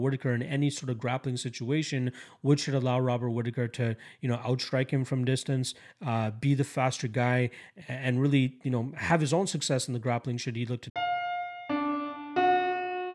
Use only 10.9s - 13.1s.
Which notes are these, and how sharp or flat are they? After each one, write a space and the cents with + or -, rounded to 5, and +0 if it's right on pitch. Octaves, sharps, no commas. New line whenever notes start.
F5 +20
D4 -10
F#4 -35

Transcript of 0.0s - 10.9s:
Whittaker in any sort of grappling situation, which should allow Robert Whittaker to, you know, outstrike him from distance, uh, be the faster guy, and really, you know, have his own success in the grappling should he look to